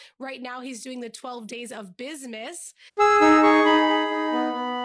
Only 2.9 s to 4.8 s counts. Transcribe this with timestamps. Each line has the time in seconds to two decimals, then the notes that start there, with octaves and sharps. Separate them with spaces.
2.99 G#4 E6
3.21 D#4 E6
3.43 G#4 C#6
3.65 D#4 B5
3.88 G#4
4.11 D#4
4.32 B3
4.54 B3